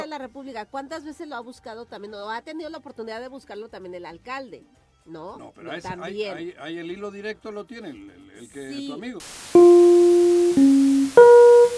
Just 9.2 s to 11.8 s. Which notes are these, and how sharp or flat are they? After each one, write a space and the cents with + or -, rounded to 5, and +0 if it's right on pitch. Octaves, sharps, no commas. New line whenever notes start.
F4 +0
C#4 -25
A#4 +45